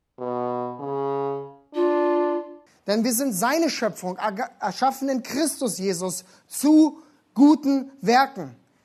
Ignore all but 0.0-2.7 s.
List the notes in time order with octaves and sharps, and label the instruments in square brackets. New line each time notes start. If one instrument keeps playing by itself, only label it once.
[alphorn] B2
C#3
[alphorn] D4 [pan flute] F4